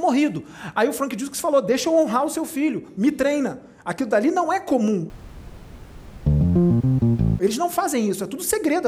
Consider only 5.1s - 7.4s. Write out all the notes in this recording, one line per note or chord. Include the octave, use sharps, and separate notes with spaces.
D2
F2
F3
A#2
C3
A#2
A1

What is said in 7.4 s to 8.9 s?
eles não fazem isso, é tudo segredo,